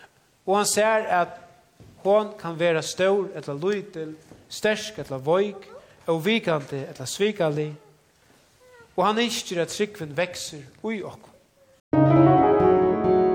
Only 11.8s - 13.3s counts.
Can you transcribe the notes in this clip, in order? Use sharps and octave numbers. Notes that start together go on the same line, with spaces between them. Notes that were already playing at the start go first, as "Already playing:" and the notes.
C#3 D#4
E4
C#4
F#4
C#4 G#4
F#3
A3
F#3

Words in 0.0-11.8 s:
og han ser at Hon kan vera stor etla lytel, stersk etla voik, og vikandi etla svikali. Og han innskir at tryggven vekser ui okko.